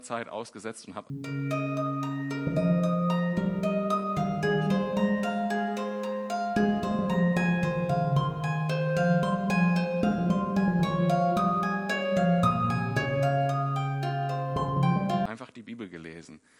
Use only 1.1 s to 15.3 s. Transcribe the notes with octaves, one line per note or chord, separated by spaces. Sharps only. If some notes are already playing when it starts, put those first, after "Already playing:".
Already playing: C#3
A#4
D#5
D#6
A#5
A#4
D#3
F3 D#5
D#6
A#5
G3 A#4
D#5
D#6
D#3 F5
G3 G#4
G3 C5
G#3 A#5
F5
G#4
C5
A#5
F5
G#3 G#4
G3 C5
G#3
G3
F3 A#5
F3 G#5
D#3 C5
C#3 F5
D#3 C6
G#5
C5
F3 F5
G3 C6
F3 G#5
C5
G#3 F5
F3
G3 C6
G3 G#5
F3
D#3 C#5
F3
F5
G3 D#6
G#5
C#5
F3 F5
A#2 D#6
C3 G#5
C#3 C#5
F5
D#6
G5
F4
C5
C#3 C6
F3
G5
G3
F4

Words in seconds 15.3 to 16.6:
einfach die Bibel gelesen.